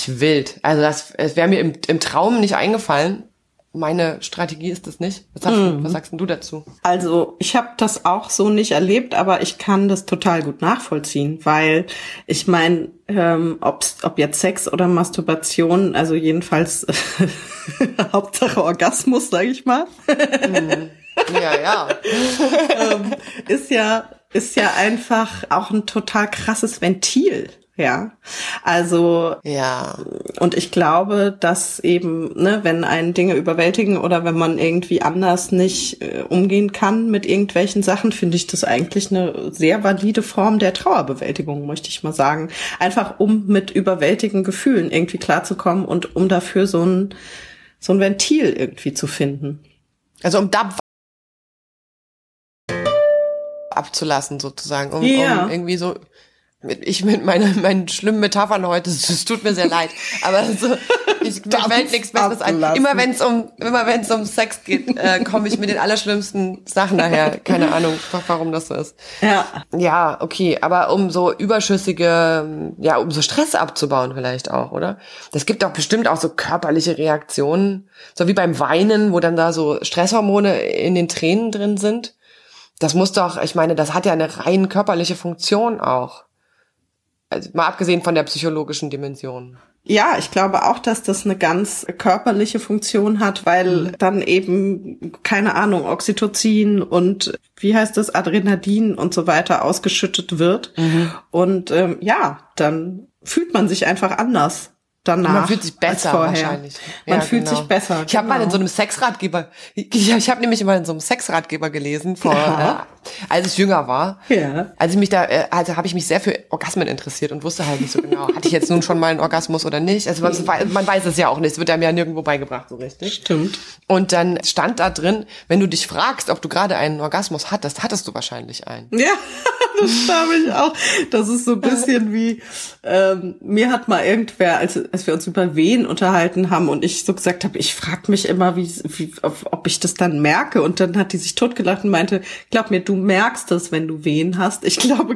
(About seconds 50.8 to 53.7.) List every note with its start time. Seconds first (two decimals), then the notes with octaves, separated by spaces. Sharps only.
52.69 F2
52.85 D5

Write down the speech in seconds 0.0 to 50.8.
ich wild. Also das, es wäre mir im, im Traum nicht eingefallen meine Strategie ist das nicht. Was, sagst, mm. was sagst du dazu? Also ich habe das auch so nicht erlebt, aber ich kann das total gut nachvollziehen, weil ich meine, ähm, ob jetzt Sex oder Masturbation, also jedenfalls Hauptsache Orgasmus, sage ich mal. mm. Ja, ja. ähm, ist ja ist ja einfach auch ein total krasses Ventil. Ja, also ja. Und ich glaube, dass eben, ne, wenn einen Dinge überwältigen oder wenn man irgendwie anders nicht äh, umgehen kann mit irgendwelchen Sachen, finde ich das eigentlich eine sehr valide Form der Trauerbewältigung, möchte ich mal sagen. Einfach um mit überwältigenden Gefühlen irgendwie klarzukommen und um dafür so ein so ein Ventil irgendwie zu finden. Also um Dampf